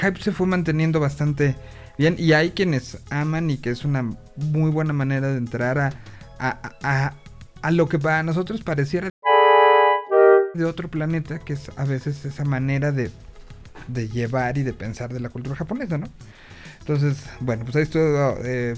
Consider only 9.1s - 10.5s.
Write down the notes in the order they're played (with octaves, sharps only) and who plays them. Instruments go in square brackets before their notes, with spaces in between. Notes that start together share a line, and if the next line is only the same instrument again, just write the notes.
[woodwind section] G#4 A4 D5 F#5 G#5 B5
G4 A#4 D#5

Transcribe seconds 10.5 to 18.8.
de otro planeta, que es a veces esa manera de, de llevar y de pensar de la cultura japonesa, ¿no? Entonces, bueno, pues ahí estuvo eh,